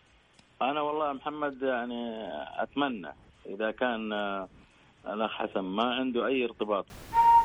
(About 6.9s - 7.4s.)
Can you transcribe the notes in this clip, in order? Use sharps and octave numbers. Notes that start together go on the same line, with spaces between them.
A#5